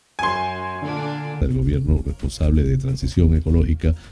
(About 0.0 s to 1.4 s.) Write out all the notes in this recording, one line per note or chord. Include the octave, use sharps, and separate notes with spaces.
F#2 G#5 C6
A#2 D3 D4 F4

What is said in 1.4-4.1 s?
del gobierno responsable de transición ecológica,